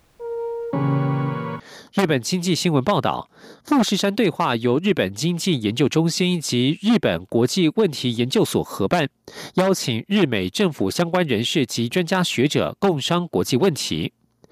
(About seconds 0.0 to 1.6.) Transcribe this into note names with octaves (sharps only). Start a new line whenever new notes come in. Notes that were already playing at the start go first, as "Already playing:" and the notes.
A#4
A#2 C#3 E3 C#4 G4 B4 C#5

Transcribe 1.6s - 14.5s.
日本经济新闻报道，富士山对话由日本经济研究中心及日本国际问题研究所合办，邀请日美政府相关人士及专家学者共商国际问题。